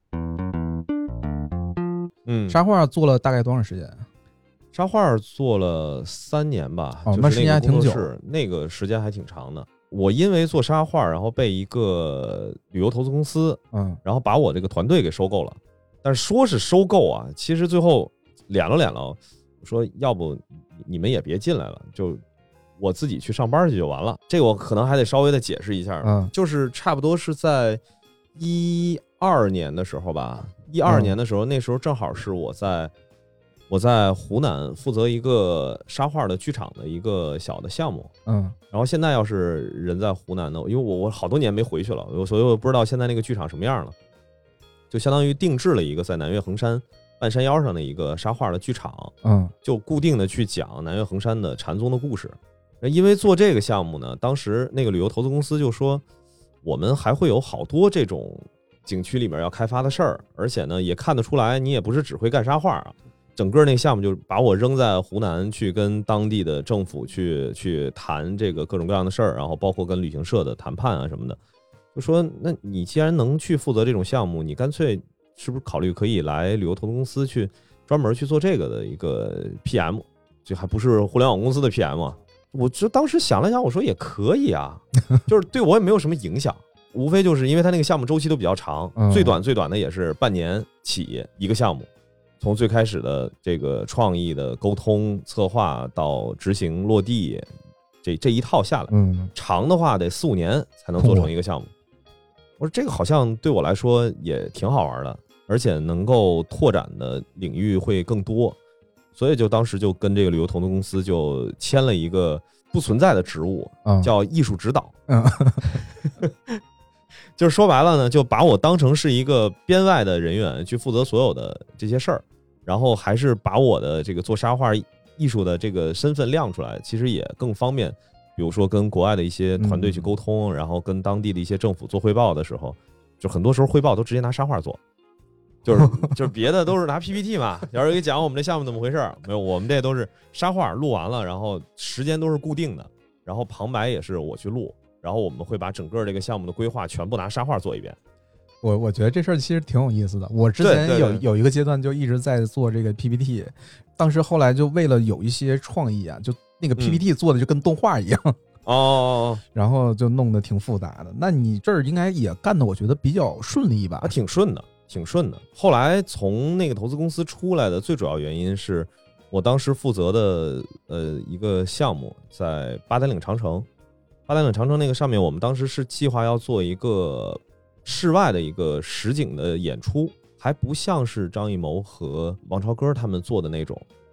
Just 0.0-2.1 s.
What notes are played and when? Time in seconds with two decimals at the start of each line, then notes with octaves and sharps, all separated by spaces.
0.13 E2
0.39 F#2
0.54 E2
0.89 D4
1.08 A#1
1.23 D2
1.52 F2
1.77 F3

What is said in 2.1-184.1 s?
嗯，沙画做了大概多长时间？沙画做了三年吧，哦，那时间还挺久，那个时间还挺长的。我因为做沙画，然后被一个旅游投资公司，嗯，然后把我这个团队给收购了。但是说是收购啊，其实最后敛了敛了，说要不你们也别进来了，就我自己去上班去就完了。这个我可能还得稍微的解释一下，嗯，就是差不多是在一二年的时候吧，一二年的时候，那时候正好是我在。我在湖南负责一个沙画的剧场的一个小的项目，嗯，然后现在要是人在湖南呢，因为我我好多年没回去了，所以我不知道现在那个剧场什么样了，就相当于定制了一个在南岳衡山半山腰上的一个沙画的剧场，嗯，就固定的去讲南岳衡山的禅宗的故事。因为做这个项目呢，当时那个旅游投资公司就说，我们还会有好多这种景区里面要开发的事儿，而且呢，也看得出来你也不是只会干沙画啊。整个那个项目就把我扔在湖南去跟当地的政府去去谈这个各种各样的事儿，然后包括跟旅行社的谈判啊什么的，就说那你既然能去负责这种项目，你干脆是不是考虑可以来旅游投资公司去 专门去做这个的一个 PM，就还不是互联网公司的 PM，我就当时想了想，我说也可以啊，就是对我也没有什么影响，无非就是因为他那个项目周期都比较长，最短最短的也是半年起一个项目。从最开始的这个创意的沟通策划到执行落地，这这一套下来，嗯，长的话得四五年才能做成一个项目。我说这个好像对我来说也挺好玩的，而且能够拓展的领域会更多，所以就当时就跟这个旅游投资公司就签了一个不存在的职务，叫艺术指导。嗯，就是说白了呢，就把我当成是一个编外的人员去负责所有的这些事儿。然后还是把我的这个做沙画艺术的这个身份亮出来，其实也更方便。比如说跟国外的一些团队去沟通，然后跟当地的一些政府做汇报的时候，就很多时候汇报都直接拿沙画做，就是 就是别的都是拿 PPT 嘛。要是给讲我们这项目怎么回事儿，没有，我们这都是沙画录完了，然后时间都是固定的，然后旁白也是我去录，然后我们会把整个这个项目的规划全部拿沙画做一遍。我我觉得这事儿其实挺有意思的。我之前有有一个阶段就一直在做这个 PPT，当时后来就为了有一些创意啊，就那个 PPT 做的就跟动画一样 哦， 然后就弄得挺复杂的。那你这儿应该也干的，我觉得比较顺利吧？挺顺的，挺顺的。后来从那个投资公司出来的最主要原因是我当时负责的呃一个项目在八达岭长城，八达岭长城那个上面，我们当时是计划要做一个。室外的一个实景的演出，还不像是张艺谋和王朝歌他们做的那种，